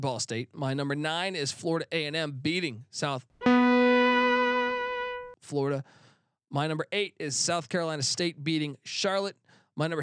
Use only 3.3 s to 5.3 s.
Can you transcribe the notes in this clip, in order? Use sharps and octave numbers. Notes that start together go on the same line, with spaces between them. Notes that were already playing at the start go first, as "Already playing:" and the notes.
B3 B4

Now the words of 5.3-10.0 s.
Florida. My number eight is South Carolina State beating Charlotte. My number